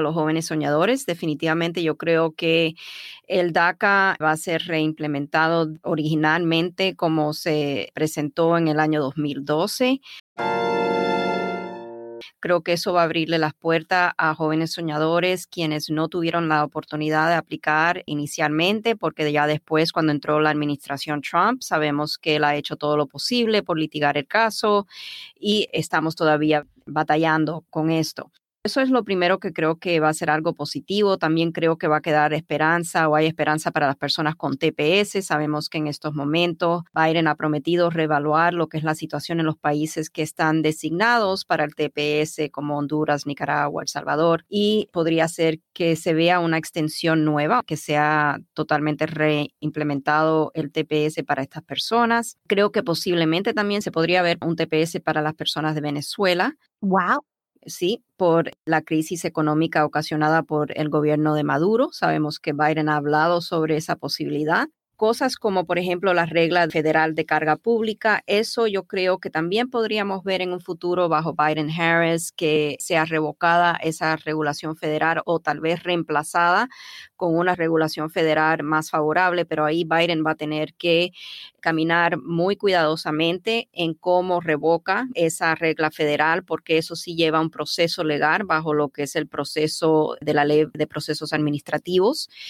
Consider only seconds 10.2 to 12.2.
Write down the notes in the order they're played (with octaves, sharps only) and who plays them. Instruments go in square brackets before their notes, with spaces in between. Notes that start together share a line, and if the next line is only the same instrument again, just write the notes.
[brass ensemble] G1 F#3 [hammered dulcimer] A#2 [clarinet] F5 [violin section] A5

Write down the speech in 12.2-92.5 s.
Creo que eso va a abrirle las puertas a jóvenes soñadores quienes no tuvieron la oportunidad de aplicar inicialmente porque ya después cuando entró la administración Trump sabemos que él ha hecho todo lo posible por litigar el caso y estamos todavía batallando con esto. Eso es lo primero que creo que va a ser algo positivo. También creo que va a quedar esperanza o hay esperanza para las personas con TPS. Sabemos que en estos momentos Biden ha prometido reevaluar lo que es la situación en los países que están designados para el TPS como Honduras, Nicaragua, El Salvador y podría ser que se vea una extensión nueva, que sea totalmente reimplementado el TPS para estas personas. Creo que posiblemente también se podría ver un TPS para las personas de Venezuela. Wow sí, por la crisis económica ocasionada por el gobierno de Maduro. Sabemos que Biden ha hablado sobre esa posibilidad cosas como, por ejemplo, la regla federal de carga pública, eso yo creo que también podríamos ver en un futuro bajo Biden-Harris que sea revocada esa regulación federal o tal vez reemplazada con una regulación federal más favorable, pero ahí Biden va a tener que caminar muy cuidadosamente en cómo revoca esa regla federal, porque eso sí lleva un proceso legal bajo lo que es el proceso de la ley de procesos administrativos.